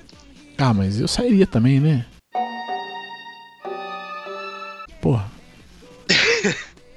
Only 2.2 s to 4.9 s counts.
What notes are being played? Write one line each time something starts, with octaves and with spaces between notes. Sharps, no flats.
A#3 B4 F#5 A#5
C#3 G3 F#5
F#3 B3 G4 D5 A5 D#6
G3 E6